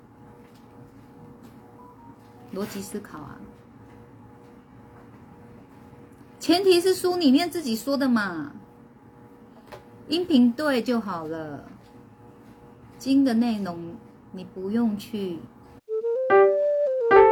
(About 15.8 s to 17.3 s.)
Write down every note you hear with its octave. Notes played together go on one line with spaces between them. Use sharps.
A4
A#4
C5
G4 D5
C5
A#4
G4
A4 C5